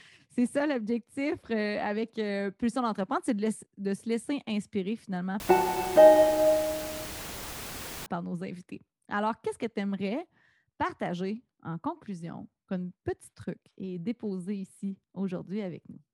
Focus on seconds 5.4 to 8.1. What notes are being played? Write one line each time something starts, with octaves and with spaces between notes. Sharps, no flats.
F#4 A5
D#4 D#5 G#5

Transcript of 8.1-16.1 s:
par nos invités. Alors, qu'est-ce que tu aimerais partager en conclusion comme petit truc et déposer ici aujourd'hui avec nous?